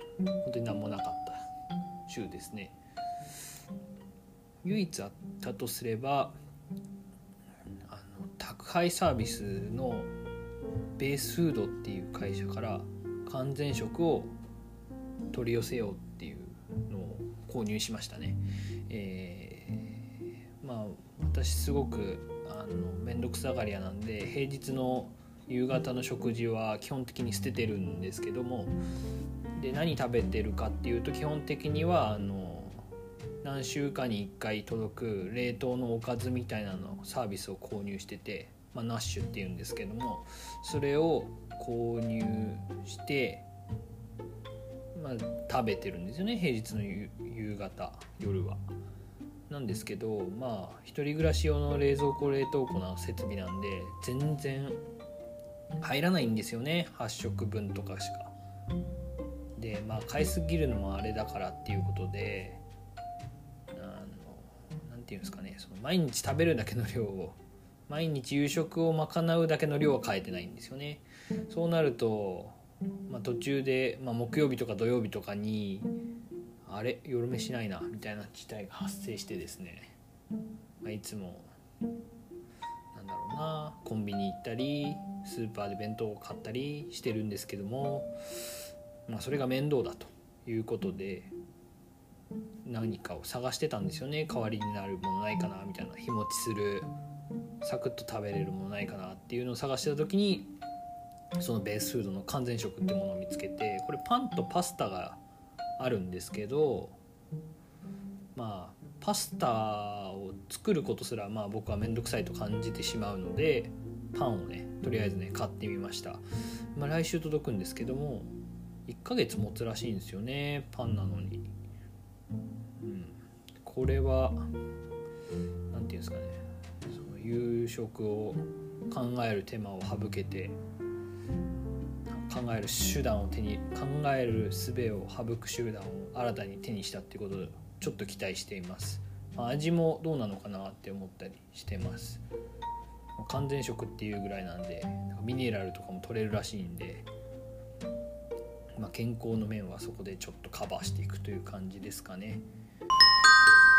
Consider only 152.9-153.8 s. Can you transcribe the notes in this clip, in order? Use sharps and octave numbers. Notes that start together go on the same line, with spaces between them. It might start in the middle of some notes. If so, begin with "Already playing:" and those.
Already playing: C6
A#6
D#6 G6
G6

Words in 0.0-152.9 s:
本当に何もなかった週ですね唯一あったとすればあの宅配サービスのベースフードっていう会社から完全食を取り寄せようっていうのを購入しましたね。えー、まあ私すごくあの面倒くさがり屋なんで平日の夕方の食事は基本的に捨ててるんですけどもで何食べてるかっていうと基本的にはあの 何週間に1回届く冷凍のおかずみたいなのサービスを購入してて、まあ、ナッシュっていうんですけども それを購入してまあ、食べてるんですよね平日の夕方夜は。なんですけどまあ一人暮らし用の冷蔵庫冷凍庫の設備なんで全然 入らないんですよね8食分とかしか。でまあ買いすぎるのもあれだからっていうことでていうんですかねその毎日食べるだけの量を毎日夕食を賄うだけの量は変えてないんですよね。そうなると、まあ、途中で、まあ、木曜日とか土曜日とかにあれ夜飯ないなみたいな事態が発生してですね、まあ、いつもなんだろうなコンビニ行ったりスーパーで弁当を買ったりしてるんですけども、まあ、それが面倒だということで何かを探してたんですよね。代わりになるものないかなみたいな。日持ちするサクッと食べれるものないかなっていうのを探してた時にそのベースフードの完全食ってものを見つけてこれパンとパスタがあるんですけどまあパスタを作ることすらまあ僕は面倒くさいと感じてしまうのでパンをねとりあえずね買ってみました、まあ、来週届くんですけども 1ヶ月持つらしいんですよねパンなのに。うん、これは何て言うんですかね。その夕食を考える手間を省けて考える手段を手に考える術を省く手段を新たに手にしたっていうことでちょっと期待しています、まあ、味もどうなのかなって思ったりしてます。完全食っていうぐらいなんでミネラルとかも取れるらしいんでまあ、健康の面はそこでちょっとカバーしていくという感じですかね。